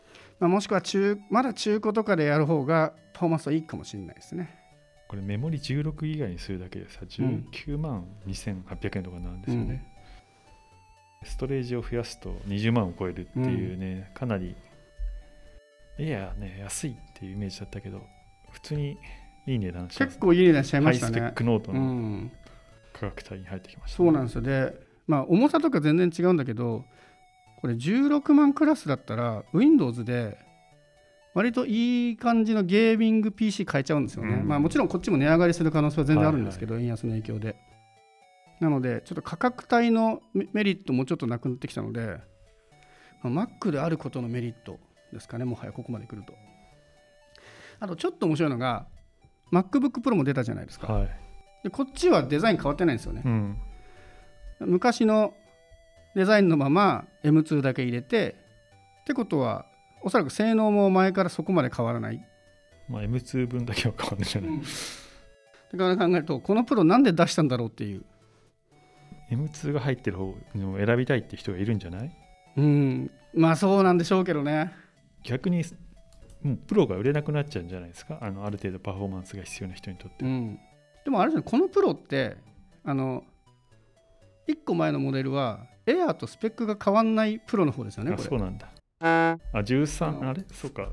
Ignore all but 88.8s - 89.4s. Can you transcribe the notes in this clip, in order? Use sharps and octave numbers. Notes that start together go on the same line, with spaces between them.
E3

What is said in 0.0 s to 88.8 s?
まあ、もしくは中まだ中古とかでやる方がパフォーマンスはいいかもしれないですね。これメモリ16ギガにするだけでさ、19万2800円とかなんですよね。ストレージを増やすと20万を超えるっていうね、かなり、いやね、安いっていうイメージだったけど、普通にいい値段し結構いい値段しちゃいハイスペッましたねうクノートのん、価格帯に入ってきました、そうなんですよ。でまあ重さとか全然違うんだけど これ16万クラスだったら Windows で 割といい感じのゲーミング PC 買えちゃうんですよね、うん。まあもちろんこっちも値上がりする可能性は全然あるんですけど、円安の影響でなのでちょっと価格帯のメメリットもちょっとなくなってきたので、まあ Mac であることのメリット ですかねもはやここまで来ると。あとちょっと面白いのが MacBook Pro も出たじゃないですか、はい。でこっちはデザイン変わってないんですよね、うん。昔の デザインのまま M2 だけ入れて ってことはおそらく性能も前からそこまで変わらない。まあ、M2 分だけは変わるんじゃない、だから考えるとこのプロなんで出したんだろうっていう M2 が入ってる方を選びたいって人がいるんじゃない？うんまあそうなんでしょうけどね。逆にもうプロが売れなくなっちゃうんじゃないですか？あのある程度パフォーマンスが必要な人にとって、うん。でもあれですねこのプロってあの 1個前のモデルはエアーとスペックが変わんないプロの方ですよねそうなんだ。